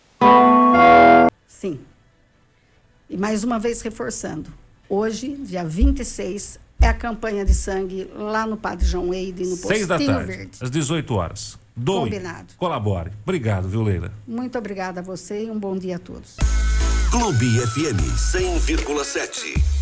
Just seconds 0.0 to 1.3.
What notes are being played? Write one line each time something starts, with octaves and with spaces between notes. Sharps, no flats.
A3 B3 C#6
E2 F5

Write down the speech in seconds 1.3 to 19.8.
Sim. E mais uma vez reforçando, hoje, dia 26, é a campanha de sangue lá no Padre João Eide, no Postinho da tarde, Verde. Às 18 horas. Doe, Combinado. Colabore. Obrigado, viu, Leila? Muito obrigada a você e um bom dia a todos. Clube FM 100,7.